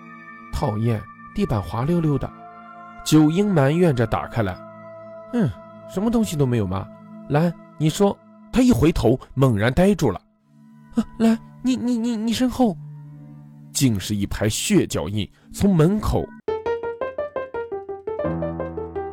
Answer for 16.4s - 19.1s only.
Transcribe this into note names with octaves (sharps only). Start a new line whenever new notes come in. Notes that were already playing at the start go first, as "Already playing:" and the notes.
A4
A#4
A#4
C5
D5
C5
A#4
G4
G4
A4
D5
E2 E3 C5
D5
C5
A4
G4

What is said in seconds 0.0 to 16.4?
讨厌，地板滑溜溜的。九英埋怨着打开来。嗯，什么东西都没有吗？兰，你说。他一回头，猛然呆住了。啊，兰，你你你你身后，竟是一排血脚印，从门口